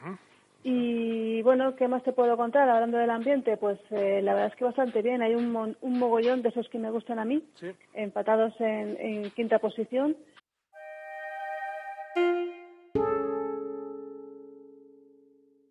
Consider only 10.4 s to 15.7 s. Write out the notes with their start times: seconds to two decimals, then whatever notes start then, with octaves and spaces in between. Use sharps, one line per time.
10.73 D#5 G5
12.16 F4
12.95 C#4 G#4 A4